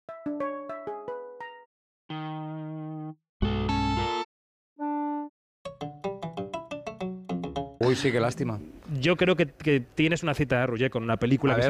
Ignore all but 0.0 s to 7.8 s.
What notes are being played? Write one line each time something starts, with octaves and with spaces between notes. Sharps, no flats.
E5
D4
C#5
E5
G#4
B4
A#5
D#3
B1 G2 G#3 F#4 A4
C#4 A4
F4 A#4
D4
C#5
D3
G3
E3
G2
E4
D4
A3
F#3
F2
C#2
C#3